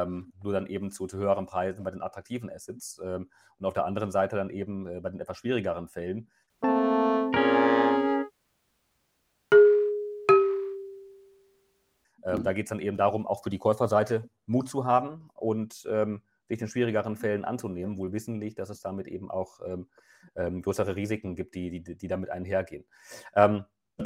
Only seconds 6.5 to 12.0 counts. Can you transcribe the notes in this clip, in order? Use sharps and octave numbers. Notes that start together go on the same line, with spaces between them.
A3 A#3 C4 A5
A#2 C#4 G#4 A#4
G#4
G4